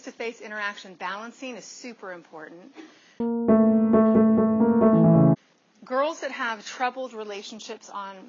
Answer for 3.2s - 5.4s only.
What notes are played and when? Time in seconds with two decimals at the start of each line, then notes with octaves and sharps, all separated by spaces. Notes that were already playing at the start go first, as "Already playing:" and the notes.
Already playing: A#3
3.48 A3
3.93 A3
4.15 A3
4.37 A3
4.60 A#3
4.81 A3
4.93 E3
5.04 E3
5.15 C#3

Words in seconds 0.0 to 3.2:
to face interaction balancing is super important